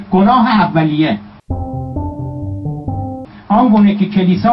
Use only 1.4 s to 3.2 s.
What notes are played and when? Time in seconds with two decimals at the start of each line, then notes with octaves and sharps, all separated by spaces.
1.50 F2 C4
1.73 C3
1.96 F2 D4
2.19 C3
2.42 G2
2.65 D3
2.87 G2 C4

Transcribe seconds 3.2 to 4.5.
آن که کلیسا